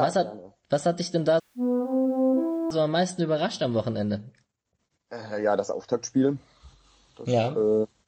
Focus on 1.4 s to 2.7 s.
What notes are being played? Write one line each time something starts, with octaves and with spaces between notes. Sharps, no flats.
B3
C4
C4
E4